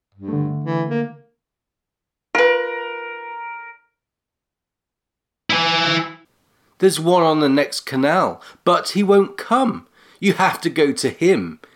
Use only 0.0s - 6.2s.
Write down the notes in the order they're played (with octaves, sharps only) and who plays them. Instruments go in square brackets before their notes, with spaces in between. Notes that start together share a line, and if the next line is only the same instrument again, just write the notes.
[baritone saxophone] G2
[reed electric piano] D3 A3
[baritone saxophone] E3
A#3
[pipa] F4 B4 [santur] A#4
[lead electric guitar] E4 G#5